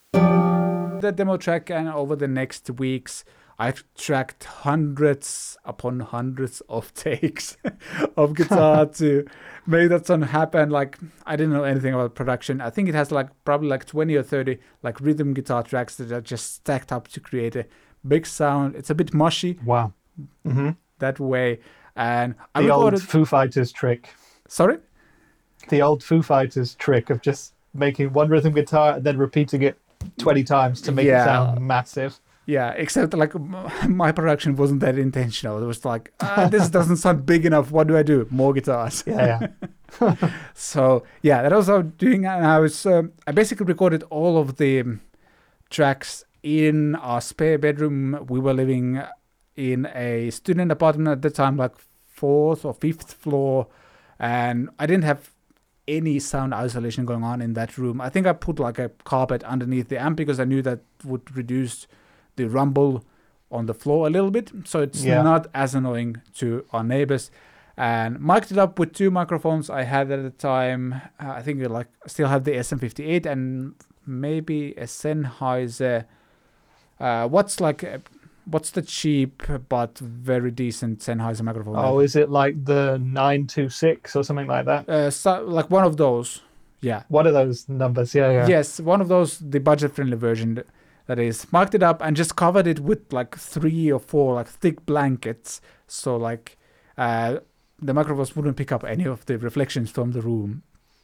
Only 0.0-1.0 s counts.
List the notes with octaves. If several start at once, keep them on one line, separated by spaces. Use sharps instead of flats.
F3 G4 D5